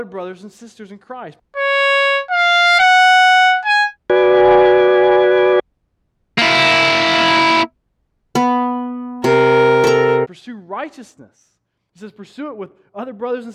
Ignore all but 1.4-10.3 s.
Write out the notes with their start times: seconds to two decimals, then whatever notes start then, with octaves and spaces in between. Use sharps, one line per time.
1.57 C#5
2.31 F5
2.79 F#5
3.66 G#5
4.10 F#4 B4 D5 G#5
6.38 A#3 E4
8.35 B3
9.24 C3 A#4
9.84 A4 A#5